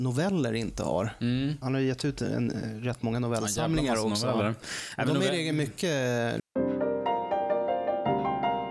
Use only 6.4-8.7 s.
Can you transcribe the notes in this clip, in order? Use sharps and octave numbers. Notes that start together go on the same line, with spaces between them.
F2 C3 G3 D4 C5
A#4 D5
F5 A#5
D5 G5
A#4 D5
C5 F5
D5 G5
D2 C3 G3 F5 A#5
G5 C6
F5 A#5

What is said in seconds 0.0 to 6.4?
noveller inte har. Mm. Han har gett ut en, eh, rätt många novellsamlingar också. noveller. De Även är i regel mycket